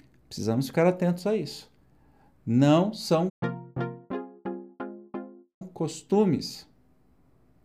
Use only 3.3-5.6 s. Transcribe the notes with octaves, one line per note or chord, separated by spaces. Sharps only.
C3 F3 A#3 F4 A#4
C3 F3 A#3 F4 A#4
G3 C4 F4 G#4
G3 C4 F4 G#4
G#3 C4 F4
G#3 C4 F4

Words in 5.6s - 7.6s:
costumes.